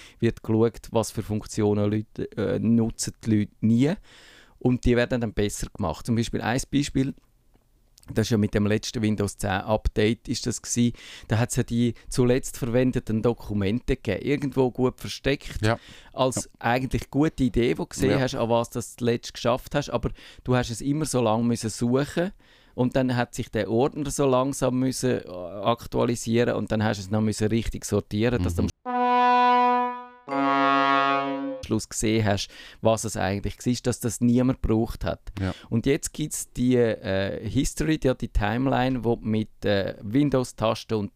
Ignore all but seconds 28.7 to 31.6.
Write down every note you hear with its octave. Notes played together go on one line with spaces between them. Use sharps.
B3
C#3 C#4 C5